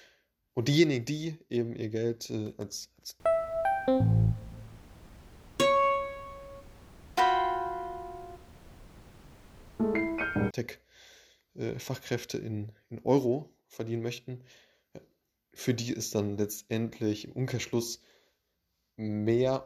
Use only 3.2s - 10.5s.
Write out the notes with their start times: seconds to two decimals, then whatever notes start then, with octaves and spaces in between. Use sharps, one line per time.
3.26 E5
3.65 G5
3.88 C4
4.00 A1
5.60 C#5
7.17 F4 F#4 G5 B5
9.79 G#3 A3
9.93 E4 C7
10.18 F6 G6 C#7 D#7
10.35 D#1 G#2 G3